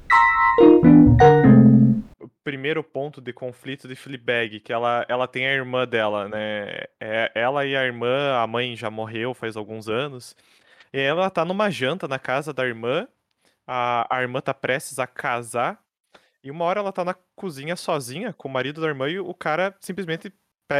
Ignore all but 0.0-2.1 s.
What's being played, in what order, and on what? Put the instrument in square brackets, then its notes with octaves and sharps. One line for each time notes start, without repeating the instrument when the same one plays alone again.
[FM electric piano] A#5 C6 C#6 E6 A#6 B6
D#4 F4 A#4
E3 B3 D4
C#2 A#2
D3 A#4 F#5 A#6
C3 G#3 A3 C4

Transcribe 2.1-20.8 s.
primeiro ponto de conflito de Fleabag, que ela, ela tem a irmã dela, né? É, ela e a irmã, a mãe já morreu faz alguns anos, e ela tá numa janta na casa da irmã, a, a irmã tá prestes a casar, e uma hora ela tá na cozinha sozinha com o marido da irmã e o cara simplesmente